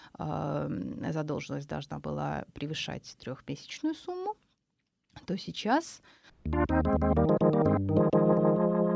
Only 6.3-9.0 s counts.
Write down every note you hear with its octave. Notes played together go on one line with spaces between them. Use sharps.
D#2
D4 F4
D#2 C4 D#4
G#3 C4
D#2
G#3 C4
D#3 G3 A#3
F3 G#3
D#3 F3 G#3
G3 A#3
G2 G#3 C4
D#3
F3 G#3
D#3 F3 G#3
D#3